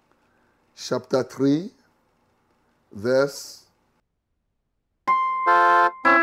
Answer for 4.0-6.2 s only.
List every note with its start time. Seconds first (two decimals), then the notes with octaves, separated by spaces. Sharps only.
5.08 C6
5.47 F4 A4 C5
6.05 C4 C#4 E4